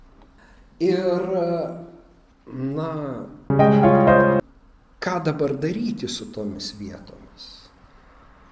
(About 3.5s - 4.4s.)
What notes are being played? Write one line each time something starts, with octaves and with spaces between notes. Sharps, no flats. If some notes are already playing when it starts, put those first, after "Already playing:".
Already playing: C#3 G3
G#3 D#5 G5
F4 C#5 F5
F4 C5 D#5